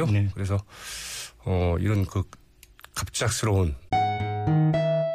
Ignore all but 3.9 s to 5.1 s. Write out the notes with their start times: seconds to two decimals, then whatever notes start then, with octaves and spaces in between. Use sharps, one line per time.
3.93 G#2 F#5
4.20 G#2
4.47 D#3
4.73 D#3 E5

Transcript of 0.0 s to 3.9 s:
음. 네. 그래서 어 이런 그 갑작스러운